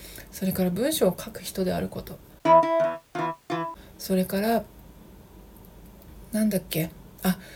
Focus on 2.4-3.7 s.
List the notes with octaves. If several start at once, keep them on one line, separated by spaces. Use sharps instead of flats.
E2 E3 E4
E4
E2 E3
E2 E3 F4
E3 F4